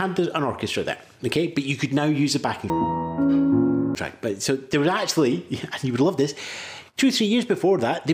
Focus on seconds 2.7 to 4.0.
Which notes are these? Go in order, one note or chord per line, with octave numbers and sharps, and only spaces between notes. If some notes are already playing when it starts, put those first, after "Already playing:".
Already playing: E2 E3 A#5
E2
C#4
A#2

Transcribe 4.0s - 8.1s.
track. But so there was actually, and you would love this, two or three years before that, they